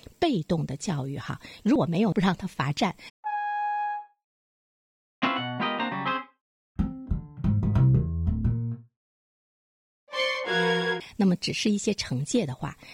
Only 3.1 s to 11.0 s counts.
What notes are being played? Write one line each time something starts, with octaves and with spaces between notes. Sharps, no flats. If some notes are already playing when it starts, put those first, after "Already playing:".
G#5
C4 C#4 E4 F4 B4 C5
B2 F#5
G#3 B3 F4 G4 A#4 D#5
A#3 C4 D4 F#4 C5 A#5
C#3 F#3 G3
C4 C#4 G#4 C5
C4
D3
G#2
G#2
C2
E2
D1
A#2
C5 D5 C6 C#6
F3 F#4 A#4 B4 F5 G#6